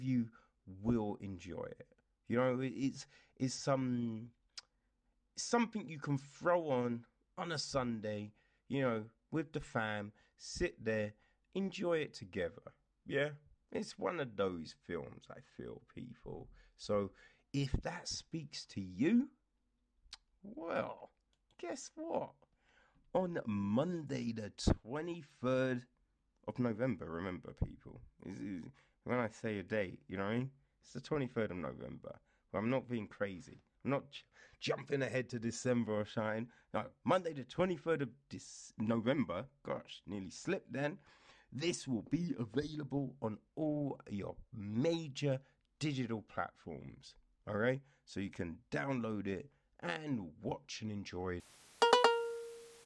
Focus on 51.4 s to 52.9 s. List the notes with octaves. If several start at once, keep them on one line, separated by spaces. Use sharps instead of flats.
A#4
B4
A#4